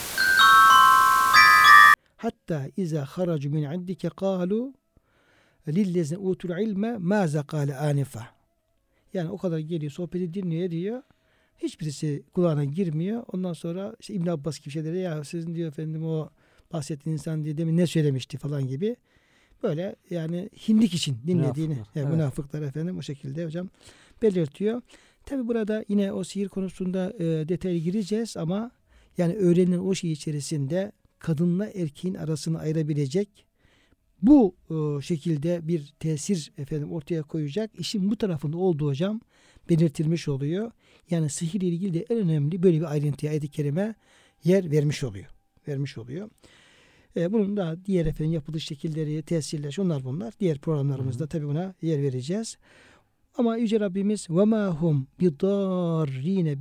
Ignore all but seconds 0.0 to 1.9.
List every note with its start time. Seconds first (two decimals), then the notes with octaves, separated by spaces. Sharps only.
0.18 F#6 G6
0.37 C#6 E6 G6
0.70 C6
1.34 D#6 G#6 A6 B6 D7
1.64 D6 A6 A#6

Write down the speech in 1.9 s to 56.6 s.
hatta iza haracu min indike qalu lillezine utul ilme maza kâle anifa. Yani o kadar geliyor sohbeti dinliyor diyor. Hiçbirisi kulağına girmiyor. Ondan sonra işte İbn Abbas gibi şeyleri ya sizin diyor efendim o bahsettiğin insan diye demin ne söylemişti falan gibi. Böyle yani hindik için dinlediğini Münafıklar, yani evet. münafıklar efendim o şekilde hocam belirtiyor. Tabi burada yine o sihir konusunda e, detaya gireceğiz ama yani öğrenilen o şey içerisinde kadınla erkeğin arasını ayırabilecek bu e, şekilde bir tesir efendim ortaya koyacak işin bu tarafında olduğu hocam belirtilmiş oluyor. Yani sihir ile ilgili de en önemli böyle bir ayrıntıya ayet-i kerime yer vermiş oluyor. Vermiş oluyor. E, bunun da diğer efendim yapılış şekilleri, tesirler, şunlar bunlar. Diğer programlarımızda tabi buna yer vereceğiz. Ama Yüce Rabbimiz ve ma hum bidarrine